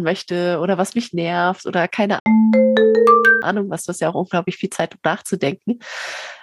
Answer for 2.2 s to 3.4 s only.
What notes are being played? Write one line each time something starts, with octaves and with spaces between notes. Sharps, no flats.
A3
C5
A4
A#4
D6
G6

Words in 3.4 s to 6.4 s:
Ahnung was, was ja auch unglaublich viel Zeit um nachzudenken.